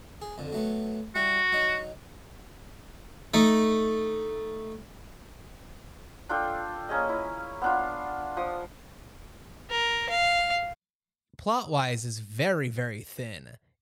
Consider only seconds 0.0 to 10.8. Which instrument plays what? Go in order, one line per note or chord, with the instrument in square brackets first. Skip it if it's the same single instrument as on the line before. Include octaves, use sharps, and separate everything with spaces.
[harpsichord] G#4
F2 D3
F#3 A3 B3
[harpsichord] G3 E4 [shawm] F#4
[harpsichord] F#3 D#4
A3 D#4
[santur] D4 F4 A4 G5
A#3 C#4 G#4 D#5
E4
B3 D4 F4
F3 D#6
[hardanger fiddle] A#4
F5